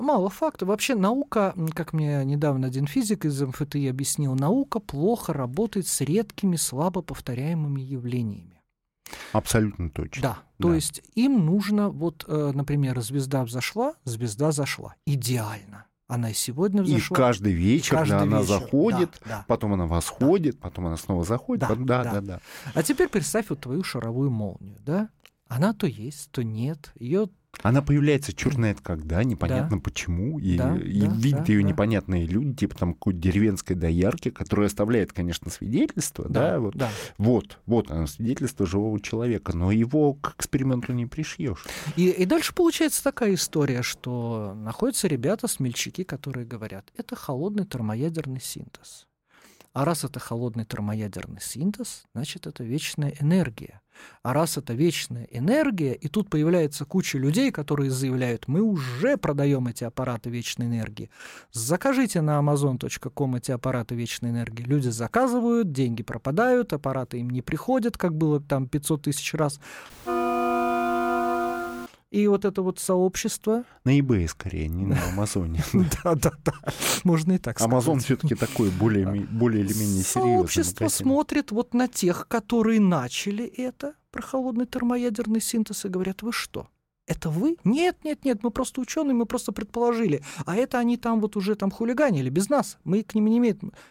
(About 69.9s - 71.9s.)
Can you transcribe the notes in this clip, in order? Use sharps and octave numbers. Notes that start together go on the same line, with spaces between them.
B3 F4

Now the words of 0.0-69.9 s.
Мало фактов. Вообще наука, как мне недавно один физик из МФТИ объяснил, наука плохо работает с редкими, слабо повторяемыми явлениями. Абсолютно точно. Да, то да. есть им нужно, вот, э, например, звезда взошла, звезда зашла. Идеально. Она и сегодня взошла. И каждый вечер каждый она вечер. заходит, да, да. потом она восходит, да. потом она снова заходит. Да, потом... да, да, да, да. А теперь представь вот твою шаровую молнию, да? Она то есть, то нет. Ее она появляется черт знает когда, непонятно да. почему, и, да, и да, видят да, ее да. непонятные люди, типа там какой-то деревенской доярки, которая оставляет, конечно, свидетельство, да, да, вот, да. вот, вот оно, свидетельство живого человека, но его к эксперименту не пришьешь. И, и дальше получается такая история, что находятся ребята, смельчаки, которые говорят, это холодный термоядерный синтез. А раз это холодный термоядерный синтез, значит, это вечная энергия. А раз это вечная энергия, и тут появляется куча людей, которые заявляют, мы уже продаем эти аппараты вечной энергии. Закажите на amazon.com эти аппараты вечной энергии. Люди заказывают, деньги пропадают, аппараты им не приходят, как было там 500 тысяч раз.